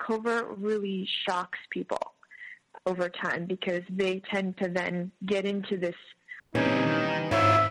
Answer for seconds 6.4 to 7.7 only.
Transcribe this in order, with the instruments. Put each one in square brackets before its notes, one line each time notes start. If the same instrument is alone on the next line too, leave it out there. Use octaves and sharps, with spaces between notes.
[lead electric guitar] A#2 C4 [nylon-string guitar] E3 G3 C#4 [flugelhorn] D#4
[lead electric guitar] D#3
[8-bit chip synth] G#2 [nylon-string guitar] C4 C#5 [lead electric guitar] E4 F4 [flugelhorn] E5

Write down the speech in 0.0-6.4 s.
covert really shocks people over time because they tend to then get into this